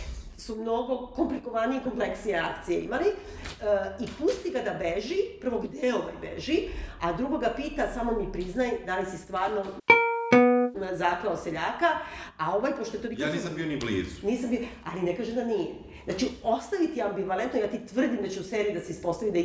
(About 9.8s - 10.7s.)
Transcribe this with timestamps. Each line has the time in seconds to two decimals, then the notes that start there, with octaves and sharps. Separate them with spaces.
9.90 A#4
10.32 B3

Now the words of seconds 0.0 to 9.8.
su mnogo komplikovanije i kompleksnije akcije imali e, i pusti ga da beži, prvo gde ovaj beži, a drugo ga pita, samo mi priznaj da li si stvarno